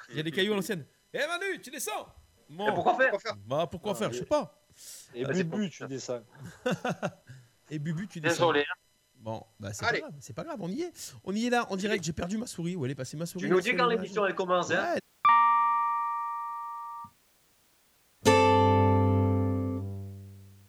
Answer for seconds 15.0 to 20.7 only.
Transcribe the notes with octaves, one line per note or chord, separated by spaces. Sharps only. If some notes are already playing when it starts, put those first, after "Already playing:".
A#5 D6
G2 C4 A4 D5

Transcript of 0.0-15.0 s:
Il y a des cailloux à l'ancienne. Eh Manu, tu descends Bon. Et pourquoi faire? Pourquoi faire? Bah pourquoi Ah, faire? Je sais pas. Et Ah, Bubu, tu descends. Et Bubu, tu descends. Désolé. hein. Bon, bah c'est pas grave, c'est pas grave, on y est. On y est là, en direct. J'ai perdu ma souris. Où elle est passée ma souris Tu nous dis quand l'émission elle commence, hein Ouais,